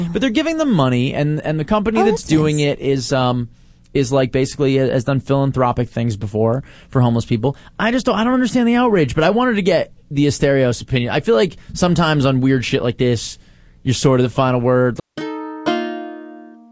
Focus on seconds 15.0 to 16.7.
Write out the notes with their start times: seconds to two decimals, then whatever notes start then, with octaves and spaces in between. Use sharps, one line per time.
15.17 D#4 A4
15.66 A#3 D#4 F4 D#5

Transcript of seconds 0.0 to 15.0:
But they're giving them money, and and the company Oh, that's, that's doing nice. it is um is like basically uh, has done philanthropic things before for homeless people. I just don't I don't understand the outrage, but I wanted to get the Asterios opinion. I feel like sometimes on weird shit like this, you're sort of the final word.